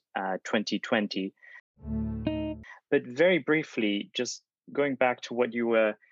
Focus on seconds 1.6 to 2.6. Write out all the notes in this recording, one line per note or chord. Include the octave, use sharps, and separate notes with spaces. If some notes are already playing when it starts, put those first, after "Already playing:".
D2 A2 A3
D#4